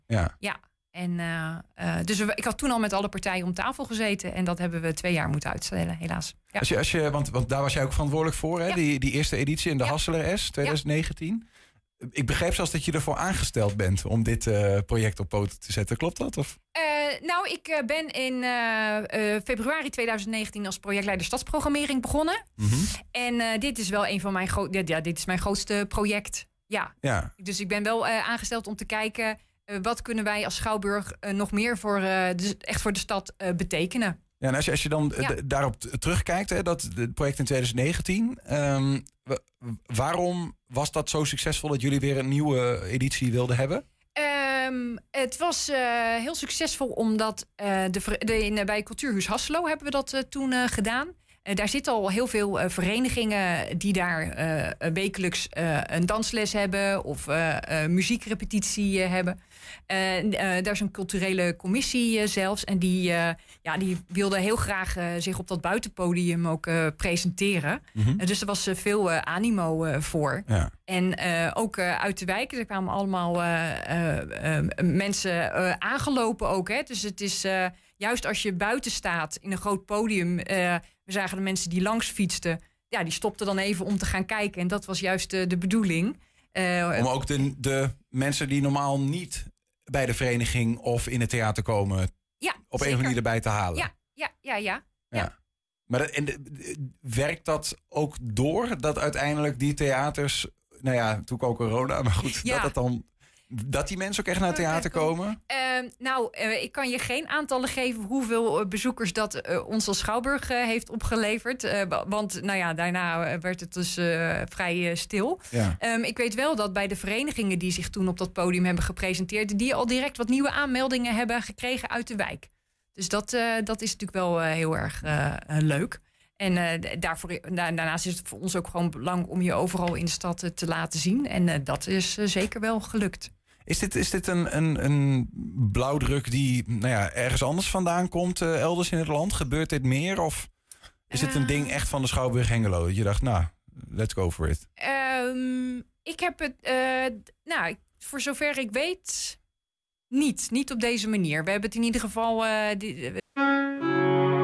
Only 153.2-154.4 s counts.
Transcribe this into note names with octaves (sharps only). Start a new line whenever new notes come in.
C#4
C#3 F#3 E4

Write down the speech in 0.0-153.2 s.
Ja. Ja. En, uh, uh, dus we, ik had toen al met alle partijen om tafel gezeten. En dat hebben we twee jaar moeten uitstellen, helaas. Ja. Als je, als je, want, want daar was jij ook verantwoordelijk voor, hè? Ja. Die, die eerste editie in de ja. Hasseler S 2019. Ik begreep zelfs dat je ervoor aangesteld bent om dit uh, project op poten te zetten. Klopt dat? Of? nou, ik ben in februari 2019 als projectleider stadsprogrammering begonnen. Mm -hmm. En dit is wel een van mijn, ja, dit is mijn grootste project. Ja. ja. Dus ik ben wel aangesteld om te kijken wat kunnen wij als Schouwburg uh, nog meer voor, uh, de, echt voor de stad betekenen? Ja, en als je, als je dan ja. daarop terugkijkt, hè, dat het project in 2019, um, waarom was dat zo succesvol dat jullie weer een nieuwe editie wilden hebben? Um, het was heel succesvol omdat de, de, in, bij Cultuurhuis Hasselo hebben we dat toen gedaan. Uh, daar zitten al heel veel uh, verenigingen die daar uh, wekelijks een dansles hebben of muziekrepetitie hebben. daar is een culturele commissie zelfs. En die, ja, die wilde heel graag zich op dat buitenpodium ook presenteren. Mhm. Mm -hmm. dus er was veel animo voor. Ja. En ook uit de wijken, er kwamen allemaal mensen aangelopen ook. Hè? Dus het is juist als je buiten staat in een groot podium. We zagen de mensen die langs fietsten. Ja, die stopten dan even om te gaan kijken. En dat was juist de, de bedoeling. Uh, om ook de, de mensen die normaal niet bij de vereniging of in het theater komen. Ja, op zeker. een of andere manier erbij te halen. Ja, ja, ja, ja. ja. ja. Maar dat, en werkt dat ook door dat uiteindelijk die theaters. Nou ja, toen ook corona, maar goed, ja. dat het dan dat die mensen ook echt naar het theater komen? Uh, nou, uh, ik kan je geen aantallen geven hoeveel uh, bezoekers dat uh, ons als Schouwburg heeft opgeleverd. want nou ja, daarna werd het dus vrij stil. Ja. Um, ik weet wel dat bij de verenigingen die zich toen op dat podium hebben gepresenteerd, die al direct wat nieuwe aanmeldingen hebben gekregen uit de wijk. Dus dat, dat is natuurlijk wel heel erg leuk. En uh, daarvoor, daarnaast is het voor ons ook gewoon belangrijk om je overal in de stad uh, te laten zien. En uh, dat is zeker wel gelukt. Is dit, is dit een, een, een blauwdruk die nou ja, ergens anders vandaan komt, elders in het land? Gebeurt dit meer? Of is het een ding echt van de Schouwburg Hengelo? Dat je dacht, nou, let's go for it. Um, ik heb het, nou, voor zover ik weet, niet, niet op deze manier. We hebben het in ieder geval uh, die,